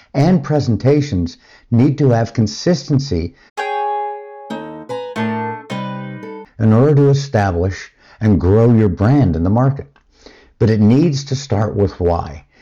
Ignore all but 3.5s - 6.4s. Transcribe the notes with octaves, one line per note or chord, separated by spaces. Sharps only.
G#4 C#5 G5
D#2 D#4 A4
B4 G#5 A#5
A2 A3 D4 E4 A#4 A5
C3 G3 D#4 B4
A4